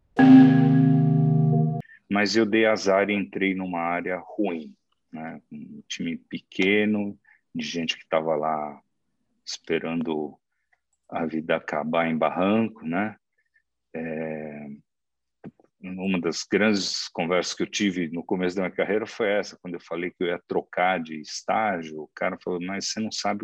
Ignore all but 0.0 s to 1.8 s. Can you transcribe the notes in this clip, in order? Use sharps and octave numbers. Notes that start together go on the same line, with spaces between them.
C3 D#3 A#3 C4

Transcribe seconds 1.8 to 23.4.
mas eu dei azar e entrei numa área ruim, né? Um time pequeno, de gente que estava lá esperando a vida acabar em barranco, né? É, uma das grandes conversas que eu tive no começo da minha carreira foi essa, quando eu falei que eu ia trocar de estágio, o cara falou, mas você não sabe